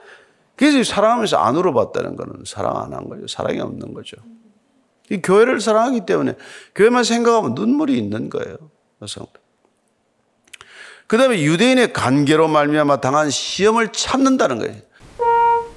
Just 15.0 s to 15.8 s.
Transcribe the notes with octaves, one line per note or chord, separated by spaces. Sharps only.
A#4